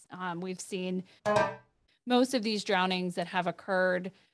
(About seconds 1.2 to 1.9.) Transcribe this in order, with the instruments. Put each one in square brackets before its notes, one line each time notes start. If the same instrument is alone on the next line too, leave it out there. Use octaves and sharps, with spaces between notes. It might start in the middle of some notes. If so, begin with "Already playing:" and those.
[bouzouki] G#3
G3 A3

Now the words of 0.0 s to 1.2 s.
Um, we've seen